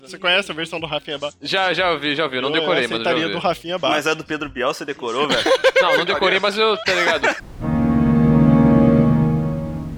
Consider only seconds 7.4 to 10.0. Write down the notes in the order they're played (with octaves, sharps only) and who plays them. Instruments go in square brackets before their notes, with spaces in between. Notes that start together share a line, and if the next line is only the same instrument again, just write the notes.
[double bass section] F1 C#2 D#3 E3 A#3 C#4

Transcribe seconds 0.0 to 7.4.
Você conhece a versão do Rafinha Bastos? Já, já ouvi, já ouvi. Não eu decorei, mas eu aceitaria do Rafinha Bastos. Mas a do Pedro Bial você decorou, velho? Não, não decorei, mas eu, tá ligado?